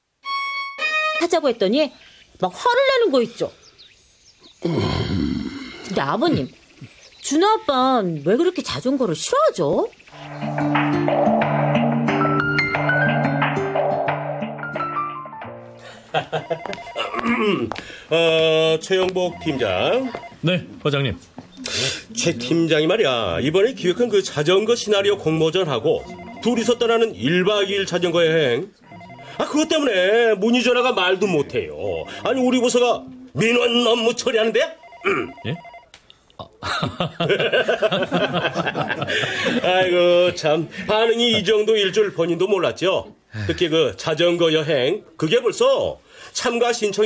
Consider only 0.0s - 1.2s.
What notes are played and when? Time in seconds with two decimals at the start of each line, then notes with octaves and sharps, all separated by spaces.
0.25 C#6
0.79 D#5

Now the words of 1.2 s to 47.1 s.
하자고 했더니 막 화를 내는 거 있죠. 근데 아버님, 준호 아빠는 왜 그렇게 자전거를 싫어하죠? 어, 최영복 팀장. 네, 과장님. 최 팀장이 말이야. 이번에 기획한 그 자전거 시나리오 공모전하고 둘이서 떠나는 1박 2일 자전거 여행. 아, 그것 때문에 문의 전화가 말도 못해요. 아니, 우리 부서가 민원 업무 처리하는데? 음. 예? 아이고 참 반응이 이 정도일 줄 본인도 몰랐죠. 특히 그 자전거 여행 그게 벌써 참가 신청